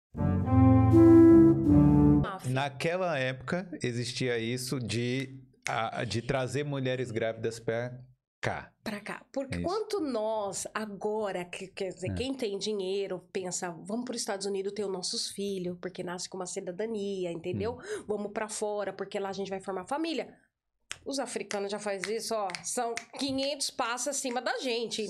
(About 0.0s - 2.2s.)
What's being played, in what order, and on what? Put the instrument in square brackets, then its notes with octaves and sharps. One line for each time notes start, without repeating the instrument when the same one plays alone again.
[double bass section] F#1 D3
F2 A2 C4
[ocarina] E4
[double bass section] C#2
[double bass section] C#2 F#2 D3 [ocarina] D4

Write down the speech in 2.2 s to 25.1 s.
uma máfia. naquela época existia isso de a, de trazer mulheres grávidas para cá. Para cá. Porque é quanto nós, agora, que, quer dizer, é. quem tem dinheiro, pensa, vamos para os Estados Unidos ter os nossos filhos, porque nasce com uma cidadania, entendeu? Hum. Vamos para fora, porque lá a gente vai formar família. Os africanos já fazem isso, ó, são 500 passos acima da gente, Sim.